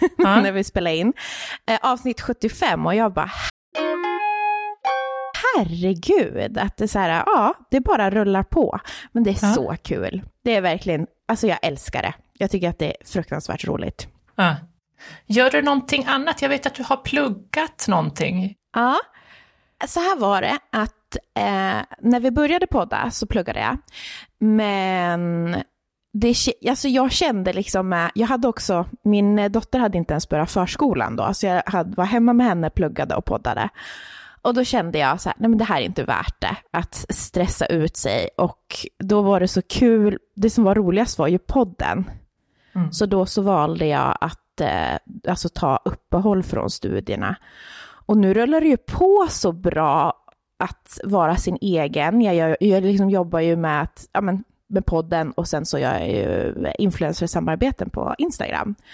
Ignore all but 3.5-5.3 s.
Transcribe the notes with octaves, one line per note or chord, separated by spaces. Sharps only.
D#4 F4 C#5 D#5
G#4
G#5
C5 G5 C#6 G6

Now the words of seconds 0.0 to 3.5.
ja. när vi spelade in. Eh, avsnitt 75 och jag bara